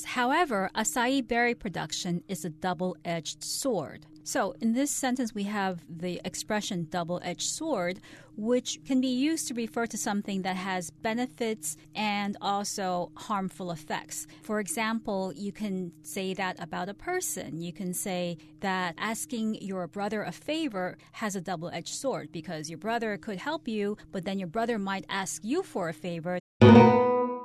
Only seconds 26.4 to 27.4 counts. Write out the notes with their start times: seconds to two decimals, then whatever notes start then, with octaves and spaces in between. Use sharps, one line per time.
26.61 B2
26.68 A#3
26.75 B3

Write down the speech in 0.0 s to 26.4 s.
However, acai berry production is a double edged sword. So, in this sentence, we have the expression double edged sword, which can be used to refer to something that has benefits and also harmful effects. For example, you can say that about a person. You can say that asking your brother a favor has a double edged sword because your brother could help you, but then your brother might ask you for a favor